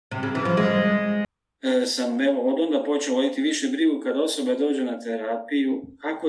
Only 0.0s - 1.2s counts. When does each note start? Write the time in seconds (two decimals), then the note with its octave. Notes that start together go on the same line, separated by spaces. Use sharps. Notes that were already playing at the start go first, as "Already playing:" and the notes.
0.11 C3
0.23 C#3
0.35 E3
0.45 F3
0.57 G#3